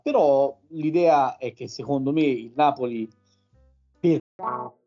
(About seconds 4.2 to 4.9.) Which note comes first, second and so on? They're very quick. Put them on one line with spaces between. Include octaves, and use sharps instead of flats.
F#3 A3 B2